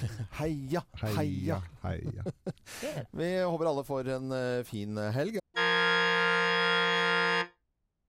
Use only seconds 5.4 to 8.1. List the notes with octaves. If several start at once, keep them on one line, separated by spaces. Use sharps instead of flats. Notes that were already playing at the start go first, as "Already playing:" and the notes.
F3 A#4 G#6